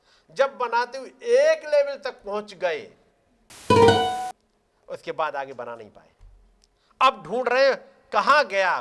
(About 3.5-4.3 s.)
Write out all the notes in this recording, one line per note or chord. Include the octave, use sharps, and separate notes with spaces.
B4
A#4
G4
F#5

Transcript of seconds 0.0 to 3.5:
जब बनाते हुए एक लेवल तक पहुँच गए,